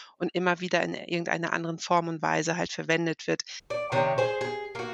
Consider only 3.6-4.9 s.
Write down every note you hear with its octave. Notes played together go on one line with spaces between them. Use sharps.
D5
C3 D#3 D4 C#5
G#4 C5
G#4
A#3 F#4